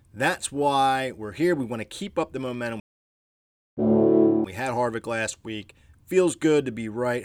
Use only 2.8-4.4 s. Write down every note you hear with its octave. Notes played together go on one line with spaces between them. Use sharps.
D2 A2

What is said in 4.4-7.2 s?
We had Harvick last week. Feels good to be right.